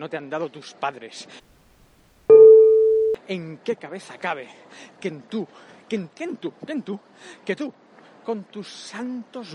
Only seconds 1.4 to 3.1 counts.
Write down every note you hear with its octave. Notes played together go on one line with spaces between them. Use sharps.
A4